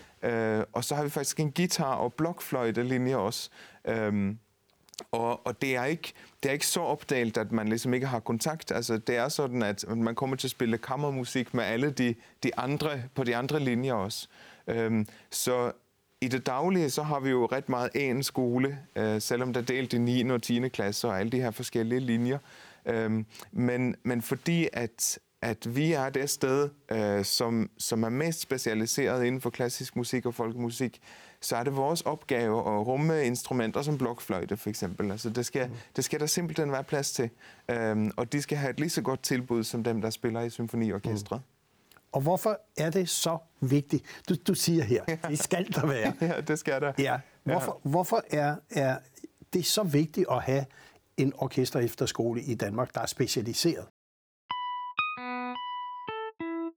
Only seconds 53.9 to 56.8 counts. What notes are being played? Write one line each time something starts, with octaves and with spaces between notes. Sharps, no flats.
B5
D#6
B3
B5
A4
E4